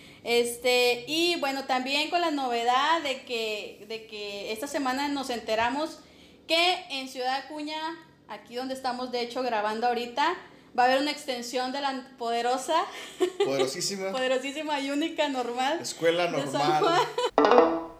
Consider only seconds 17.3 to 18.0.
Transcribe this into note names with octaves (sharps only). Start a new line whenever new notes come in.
D3
G#3
B3
E3